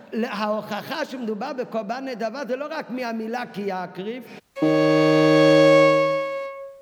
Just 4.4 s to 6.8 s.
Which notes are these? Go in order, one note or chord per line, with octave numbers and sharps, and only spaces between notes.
D#3 C#5